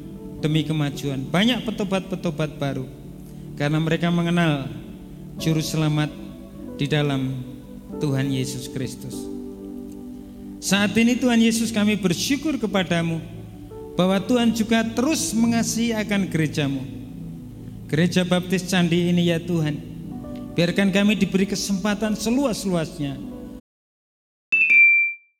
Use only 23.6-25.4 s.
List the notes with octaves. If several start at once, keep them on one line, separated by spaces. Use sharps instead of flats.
E7
D#7
D7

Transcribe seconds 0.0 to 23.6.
demi kemajuan. Banyak petobat-petobat baru karena mereka mengenal juru selamat di dalam Tuhan Yesus Kristus. Saat ini Tuhan Yesus kami bersyukur kepadamu bahwa Tuhan juga terus mengasihi akan gerejamu. Gereja Baptis Candi ini ya Tuhan, biarkan kami diberi kesempatan seluas-luasnya